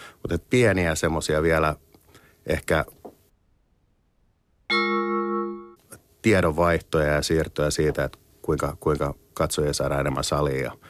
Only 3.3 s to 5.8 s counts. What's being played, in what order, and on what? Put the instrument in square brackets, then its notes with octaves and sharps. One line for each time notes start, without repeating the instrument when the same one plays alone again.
[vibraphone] G#3 F4 A#4 C#6 E6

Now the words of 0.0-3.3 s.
Mutta pieniä semmoisia vielä ehkä